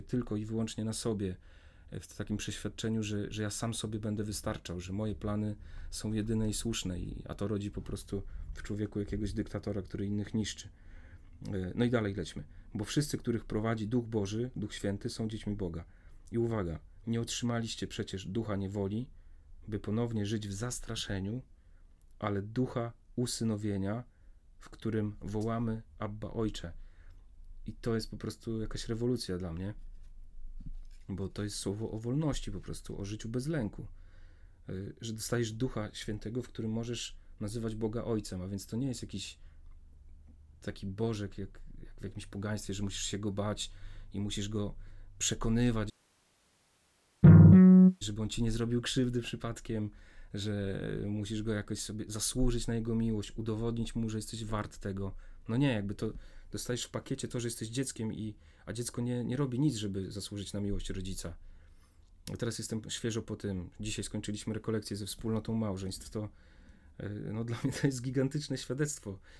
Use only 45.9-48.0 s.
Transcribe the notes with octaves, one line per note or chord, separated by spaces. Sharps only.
G2 D#3 F3
F#3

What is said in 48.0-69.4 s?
żeby on ci nie zrobił krzywdy przypadkiem, że musisz go jakoś sobie zasłużyć na jego miłość, udowodnić mu, że jesteś wart tego. No nie, jakby to dostajesz w pakiecie to, że jesteś dzieckiem, i, a dziecko nie, nie robi nic, żeby zasłużyć na miłość rodzica. A teraz jestem świeżo po tym. Dzisiaj skończyliśmy rekolekcję ze wspólnotą małżeństw. To e, no, dla mnie to jest gigantyczne świadectwo.